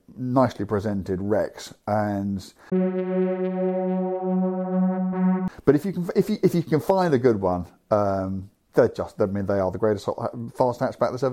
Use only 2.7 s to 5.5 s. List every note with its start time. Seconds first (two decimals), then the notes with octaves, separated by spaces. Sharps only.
2.72 F#3
5.12 F#3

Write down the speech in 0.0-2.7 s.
nicely presented wrecks. And,